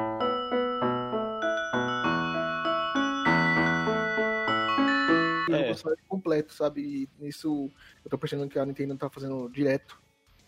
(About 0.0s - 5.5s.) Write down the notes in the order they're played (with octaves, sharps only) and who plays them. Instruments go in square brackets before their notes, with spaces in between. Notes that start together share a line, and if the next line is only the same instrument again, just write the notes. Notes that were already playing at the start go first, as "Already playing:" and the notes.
Already playing: [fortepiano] A2
[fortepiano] B3 [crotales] E6
[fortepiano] B3
B2
A3
[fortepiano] E4 [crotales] F#6
[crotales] F#6
[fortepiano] B2 [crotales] F#6
[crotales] E6
[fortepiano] E2 [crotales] C#6
[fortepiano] E4
[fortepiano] E4 [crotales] E6
[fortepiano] C#4 [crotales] F#6
[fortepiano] E2 [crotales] B6
[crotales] B6
[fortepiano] E2
[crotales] F#6
[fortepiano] A3
A3
[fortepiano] A2 [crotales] E6
[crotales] C#6
[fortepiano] C#4
[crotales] A6
[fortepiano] E3 [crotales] A6